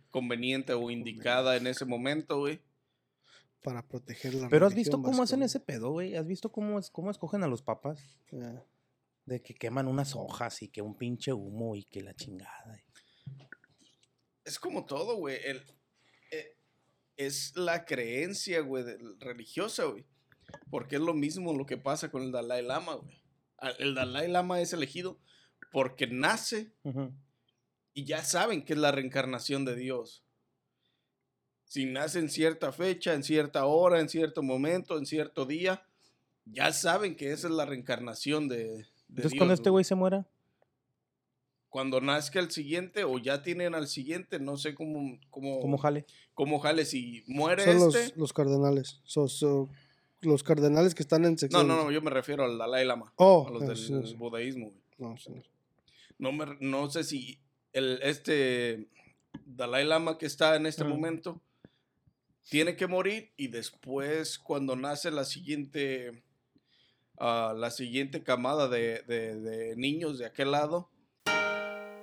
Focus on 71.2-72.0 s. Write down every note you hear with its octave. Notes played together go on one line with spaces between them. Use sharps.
G#3 A#4 G5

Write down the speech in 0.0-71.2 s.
conveniente o indicada en ese momento, güey. Para proteger la Pero has visto cómo hacen ese pedo, güey. ¿Has visto cómo, es, cómo escogen a los papas? Ya. De que queman unas hojas y que un pinche humo y que la chingada. Es como todo, güey. el- eh, es la creencia, güey, religiosa, güey. Porque es lo mismo lo que pasa con el Dalai Lama, güey. El Dalai Lama es elegido porque nace y ya saben que es la reencarnación de Dios. Si nace en cierta fecha, en cierta hora, en cierto momento, en cierto día, ya saben que esa es la reencarnación de, de Entonces, Dios, cuando este güey se muera, Cuando nazca el siguiente o ya tienen al siguiente, no sé cómo, cómo, ¿cómo jale? cómo jale. Si muere Son los, este... los cardenales. So- so, los cardenales que están en No, sección. no, no, yo me refiero al Dalai Lama. Oh, a los del sí, sí. budaísmo, güey. No, sí. No, me- no sé si el, este Dalai Lama que está en este Ujú. momento tiene que morir y después cuando nace la siguiente ah, la siguiente camada de, de- de niños de aquel lado